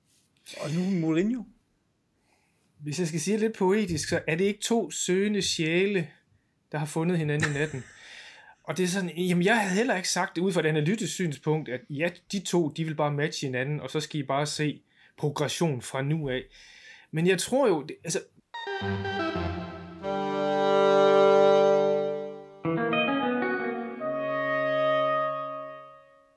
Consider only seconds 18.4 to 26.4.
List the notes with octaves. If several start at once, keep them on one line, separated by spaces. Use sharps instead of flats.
A#5
G4
G2
G4
E4
F2
D3 G3
E3
A#3
D#5
C#4
B3
F#4
A#3
C#3 C#5 D#5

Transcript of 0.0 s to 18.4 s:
og nu Mourinho. Hvis jeg skal sige lidt poetisk, så er det ikke to søgende sjæle, der har fundet hinanden i natten. Og det er sådan, jamen jeg havde heller ikke sagt det ud fra et analytisk synspunkt, at ja, de to, de vil bare matche hinanden, og så skal I bare se progression fra nu af. Men jeg tror jo, altså